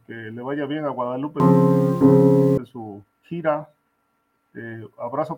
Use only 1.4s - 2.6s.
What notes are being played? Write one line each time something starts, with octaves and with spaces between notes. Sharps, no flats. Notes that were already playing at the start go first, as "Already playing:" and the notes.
Already playing: C#3 F3 C4
C#3 F3 C4